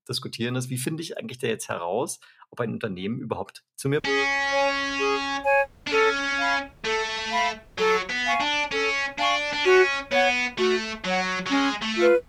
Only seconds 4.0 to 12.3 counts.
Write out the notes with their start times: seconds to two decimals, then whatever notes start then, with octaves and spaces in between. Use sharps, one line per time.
4.05 C#4 G#4
4.51 C#5 G#5
4.99 G#4
5.45 C#5 G#5
5.87 D4
5.91 C#4 A4
6.39 F5 B5
6.85 A3 A4
7.31 F5 B5
7.78 F#3 A4
8.09 B3
8.25 F5 G#5 C#6
8.40 D4
8.71 C#4 A4
9.18 D4 F5 G#5 C#6
9.53 D4
9.65 C#4 F#4
10.11 B3 C#5 F#5
10.58 A3 F#4
11.04 F#3 C#5 F#5
11.47 F#3
11.51 G#3 C#4
11.82 A3
11.98 F4 B4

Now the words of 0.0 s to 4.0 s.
diskutieren, ist, wie finde ich eigentlich da jetzt heraus, ob ein Unternehmen überhaupt zu mir